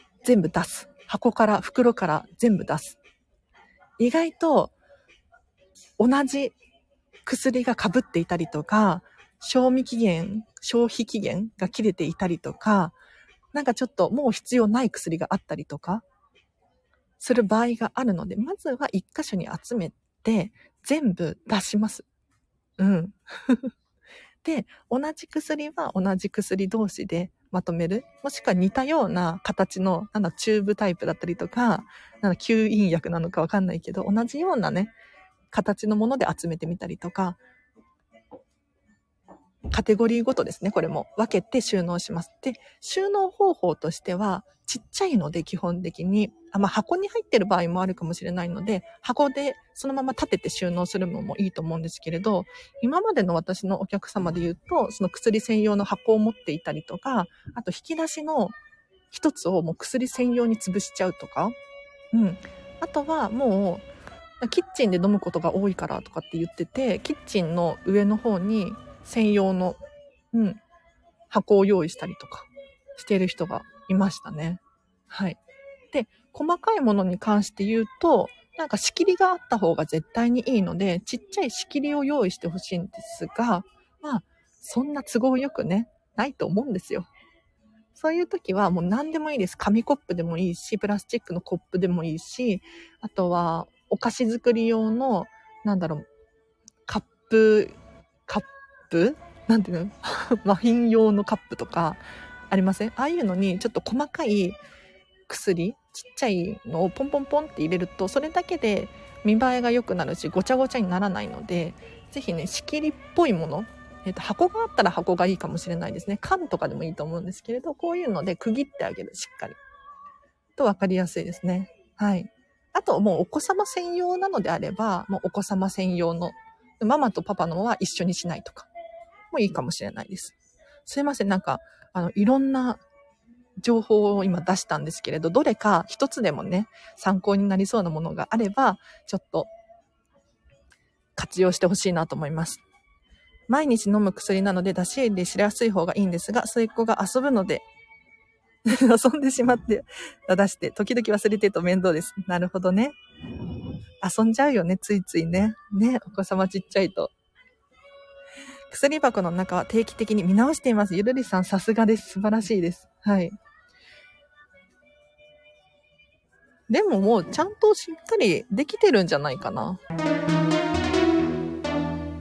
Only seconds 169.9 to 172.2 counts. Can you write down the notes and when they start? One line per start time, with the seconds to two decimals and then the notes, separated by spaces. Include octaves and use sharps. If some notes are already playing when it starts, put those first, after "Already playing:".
Already playing: E3
169.98 D#4
170.06 D4
170.28 E3 D#4
170.51 D#4 F4
170.74 E2 F#4
170.84 F4
170.93 E4 F#4
171.19 E2
171.64 E2 D4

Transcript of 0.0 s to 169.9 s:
全部出す。箱から、袋から全部出す。意外と、同じ薬が被っていたりとか、賞味期限、消費期限が切れていたりとか、なんかちょっともう必要ない薬があったりとか、する場合があるので、まずは一箇所に集めて、全部出します。うん。で、同じ薬は同じ薬同士でまとめる。もしくは似たような形の、なんだ、チューブタイプだったりとか、なんだ、吸引薬なのかわかんないけど、同じようなね、形のもので集めてみたりとか、カテゴリーごとですね、これも分けて収納します。で、収納方法としては、ちっちゃいので基本的に、あまあ、箱に入ってる場合もあるかもしれないので、箱でそのまま立てて収納するのもいいと思うんですけれど、今までの私のお客様で言うと、その薬専用の箱を持っていたりとか、あと引き出しの一つをもう薬専用に潰しちゃうとか、うん。あとはもう、キッチンで飲むことが多いからとかって言ってて、キッチンの上の方に専用の、うん、箱を用意したりとかしている人がいましたね。はい。で、細かいものに関して言うと、なんか仕切りがあった方が絶対にいいので、ちっちゃい仕切りを用意してほしいんですが、まあ、そんな都合よくね、ないと思うんですよ。そういう時はもう何でもいいです。紙コップでもいいし、プラスチックのコップでもいいし、あとはお菓子作り用の、なんだろう、カップ、プ？なんていうの？マフィン用のカップとか、ありません？ああいうのにちょっと細かい薬、ちっちゃいのをポンポンポンって入れると、それだけで見栄えが良くなるし、ごちゃごちゃにならないので、ぜひね、仕切りっぽいもの、えっ、と、箱があったら箱がいいかもしれないですね。缶とかでもいいと思うんですけれど、こういうので区切ってあげる、しっかり。と分かりやすいですね。はい。あと、もうお子様専用なのであれば、もうお子様専用の、ママとパパのは一緒にしないとか、もいいかもしれないです。すいません、なんか、あの、いろんな情報を今出したんですけれど、どれか一つでもね、参考になりそうなものがあれば、ちょっと活用してほしいなと思います。毎日飲む薬なので出し入れしやすい方がいいんですが、末っ子が遊ぶので、遊んでしまって出して、時々忘れてると面倒です。なるほどね。遊んじゃうよね、ついついね。ね、お子様ちっちゃいと。薬箱の中は定期的に見直しています。ゆるりさんさすがです。素晴らしいです。はい。でももうちゃんとしっかりできてるんじゃないかな。